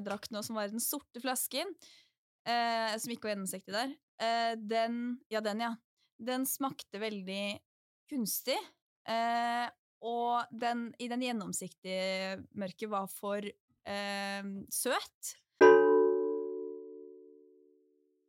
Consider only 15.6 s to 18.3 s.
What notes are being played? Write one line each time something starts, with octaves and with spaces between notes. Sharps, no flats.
D4 F#4 A4 C#5 B5 C6